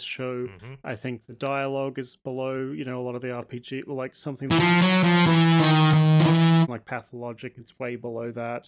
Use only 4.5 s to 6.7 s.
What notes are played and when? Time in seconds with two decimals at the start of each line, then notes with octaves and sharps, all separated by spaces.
4.51 E3
4.60 F3
4.82 F#3
5.03 F3
5.27 E3
5.60 D#3
5.93 D#3
6.20 F3
6.26 E3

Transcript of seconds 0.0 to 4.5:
show. Mm-hmm. I think the dialogue is below, you know, a lot of the RPG, like something